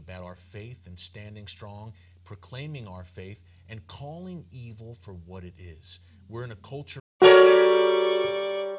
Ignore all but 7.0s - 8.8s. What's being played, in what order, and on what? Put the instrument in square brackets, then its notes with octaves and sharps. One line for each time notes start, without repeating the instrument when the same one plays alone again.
[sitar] G3 A#4 C#5 [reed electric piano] F#4 A4 [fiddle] D5 C#6